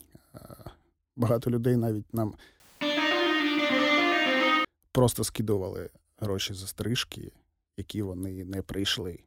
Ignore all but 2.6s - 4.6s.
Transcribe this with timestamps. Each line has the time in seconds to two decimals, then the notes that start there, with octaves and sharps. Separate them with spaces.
2.82 D4
2.97 D#4
3.11 F4
3.26 D#4
3.40 D4
3.59 D4
3.71 C4
3.78 D4
3.98 F4
4.12 D#4
4.26 C4
4.40 D#4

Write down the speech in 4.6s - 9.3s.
просто скидували гроші за стрижки, які вони не прийшли.